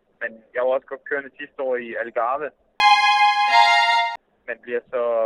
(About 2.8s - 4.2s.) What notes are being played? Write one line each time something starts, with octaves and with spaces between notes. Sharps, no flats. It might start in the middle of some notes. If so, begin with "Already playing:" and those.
Already playing: G#5 C6
F5 A#5